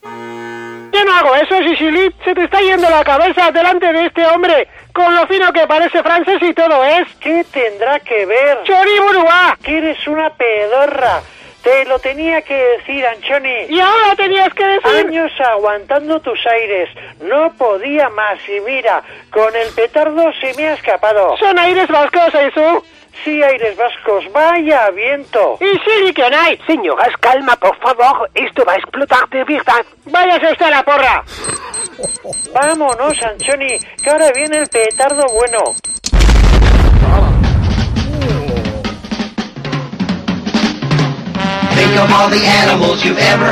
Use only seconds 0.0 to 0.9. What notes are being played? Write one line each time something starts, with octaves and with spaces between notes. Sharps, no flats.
A#2 G#4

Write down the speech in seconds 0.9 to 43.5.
yo no hago eso, Sicily. Se te está yendo la cabeza delante de este hombre. Con lo fino que parece francés y todo es. ¿Qué tendrá que ver? ¡Choriburua! Que eres una pedorra. Te lo tenía que decir, Anchoni. Y ahora tenías que decir... Años aguantando tus aires. No podía más. Y mira, con el petardo se me ha escapado. Son aires vascos, Aizu. Sí, aires vascos. Vaya viento. Y sí, que no hay. Señoras, calma, por favor. Esto va a explotar de verdad. Váyase usted a la porra. Vámonos, Anchoni, que ahora viene el petardo bueno. Think of all the animals you've ever